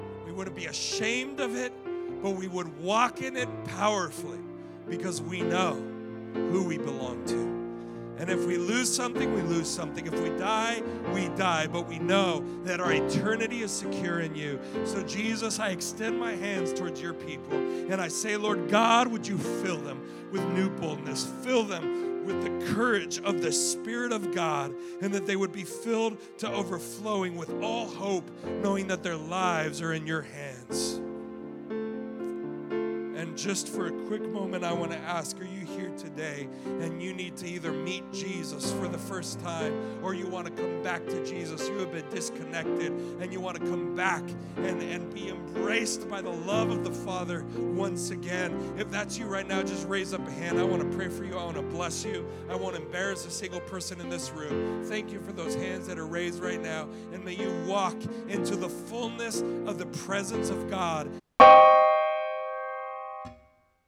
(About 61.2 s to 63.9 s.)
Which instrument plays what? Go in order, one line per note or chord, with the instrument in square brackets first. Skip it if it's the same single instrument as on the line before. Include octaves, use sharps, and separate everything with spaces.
[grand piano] C5 D#5 G5 C#6